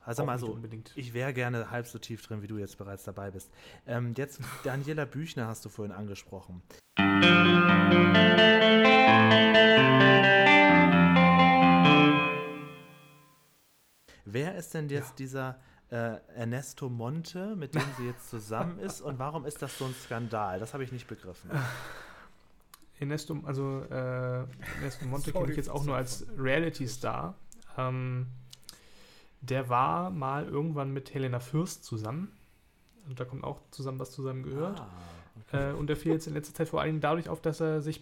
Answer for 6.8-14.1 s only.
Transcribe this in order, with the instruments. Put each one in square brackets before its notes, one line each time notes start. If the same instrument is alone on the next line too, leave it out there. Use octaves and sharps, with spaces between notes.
[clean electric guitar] G2
F3
F3
G2
F3
A3
A3
A3
C4
A2
A3
A3
C3
G3
G3
D4
F2
F2
C4
C4
F2
D3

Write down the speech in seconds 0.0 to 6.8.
Also mal so, unbedingt. ich wäre gerne halb so tief drin, wie du jetzt bereits dabei bist. Ähm, jetzt, Daniela Büchner hast du vorhin angesprochen.